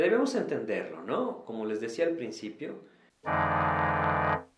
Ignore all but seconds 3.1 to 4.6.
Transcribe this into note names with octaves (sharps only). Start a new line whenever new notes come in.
F2 D3 E3 G#3 D#4 D5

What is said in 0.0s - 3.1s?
debemos entenderlo, ¿no? Como les decía al principio,